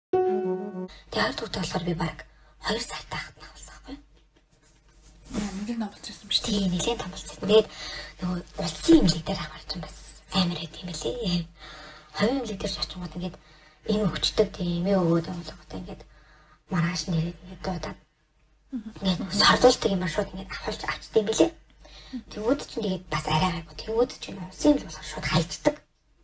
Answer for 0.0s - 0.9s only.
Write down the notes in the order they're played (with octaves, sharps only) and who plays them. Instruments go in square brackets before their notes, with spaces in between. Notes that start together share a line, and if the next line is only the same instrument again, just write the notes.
[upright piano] F#4
[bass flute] G#3
F#3
G#3
F#3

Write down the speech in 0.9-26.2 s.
Тэгээ хоёр дахь болохоор би баг 2 сар Нэлээд номлолцсон шүү дээ. Тийм, нэлээд номлолцсон. Тэгээд нөгөө улсын имлэг дээр аварч юм бас амар байт юм лээ. Ховын имлэг дээр очингууд ингээд ийм өвчтөд тийм ээ өгөөд амлагтай ингээд маргааш нэрэд ингээд дуудаад ингээд сордуулдаг юм шууд ингээд авахулж авчдаг юм билээ. Тэнгүүд чинь тэгээд бас арай гайгүй. Тэнгүүд чинь улсын имлэг болохоор шууд хайцдаг.